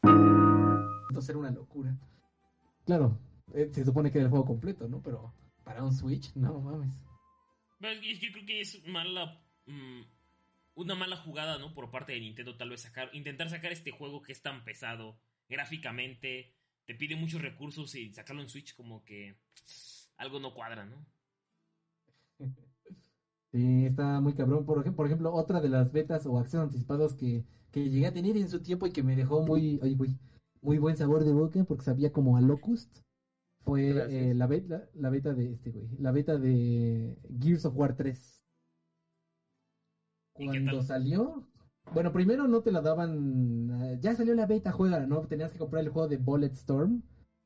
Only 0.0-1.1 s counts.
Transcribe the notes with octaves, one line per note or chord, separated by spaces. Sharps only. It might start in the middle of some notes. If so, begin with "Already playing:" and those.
G#2 E3 D4 D#6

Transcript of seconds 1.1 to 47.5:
Entonces era una locura. Claro, eh, se supone que era el juego completo, ¿no? Pero para un Switch, no mames. Es- yo creo que es mala. mm, una mala jugada, ¿no? Por parte de Nintendo, tal vez sacar. Intentar sacar este juego que es tan pesado. Gráficamente. Te pide muchos recursos y sacarlo en Switch como que. Algo no cuadra, ¿no? Sí, está muy cabrón. Por ejemplo, por ejemplo, otra de las betas o accesos anticipados que, que llegué a tener en su tiempo y que me dejó muy, ay, muy buen sabor de boca porque sabía como a Locust. Fue eh, la, beta, la beta de este, güey. La beta de Gears of War 3. ¿Y qué Cuando salió, bueno, primero no te la daban. eh, Ya salió la beta, juega, ¿no? Tenías que comprar el juego de Bulletstorm.